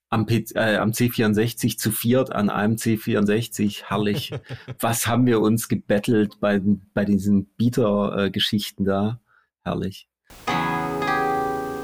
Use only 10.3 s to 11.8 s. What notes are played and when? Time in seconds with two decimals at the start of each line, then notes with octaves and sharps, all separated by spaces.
10.47 E2 C#3 F#3 B3 G#4
11.02 G#4
11.07 G4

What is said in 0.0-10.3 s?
Am, PC, äh, am C64 zu viert an einem C64, herrlich. Was haben wir uns gebettelt bei, bei diesen Bieter-Geschichten da? Herrlich.